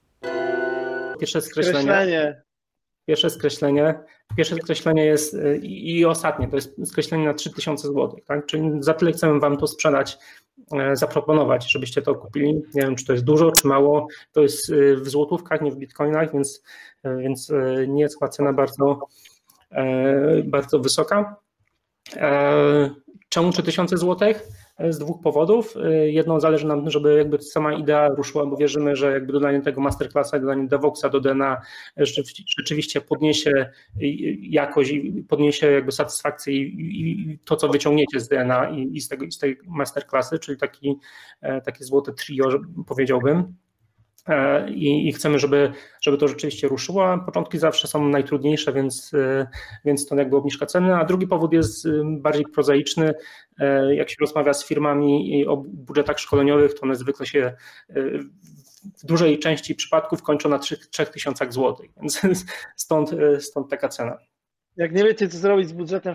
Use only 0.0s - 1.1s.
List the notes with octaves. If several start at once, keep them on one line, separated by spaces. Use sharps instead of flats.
C3 F4 F#4 B4 E5 F#6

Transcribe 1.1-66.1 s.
pierwsze skreślenie. Skreślenie. Pierwsze skreślenie, pierwsze skreślenie jest y, i, ostatnie, to jest skreślenie na 3000 zł, tak? Czyli za tyle chcemy Wam to sprzedać, e, zaproponować, żebyście to kupili. Nie wiem, czy to jest dużo, czy mało. To jest y, w złotówkach, nie w bitcoinach, więc, e, więc e, nie jest chyba cena bardzo, bardzo wysoka. Czemu 3000 złotych? Z dwóch powodów. Jedno zależy nam, żeby jakby sama idea ruszyła, bo wierzymy, że jakby dodanie tego masterclassa, dodanie DevOpsa do DNA rzeczywiście podniesie jakość i podniesie jakby satysfakcję i, to, co wyciągniecie z DNA i, i z, tego, z tej masterclassy, czyli taki, e, takie złote trio, powiedziałbym. E, i, i, chcemy, żeby, żeby to rzeczywiście ruszyło. Początki zawsze są najtrudniejsze, więc, e, więc to jakby obniżka ceny. A drugi powód jest e, bardziej prozaiczny. Jak się rozmawia z firmami o budżetach szkoleniowych, to one zwykle się w dużej części przypadków kończą na 3000 zł, więc stąd, stąd taka cena. Jak nie wiecie, co zrobić z budżetem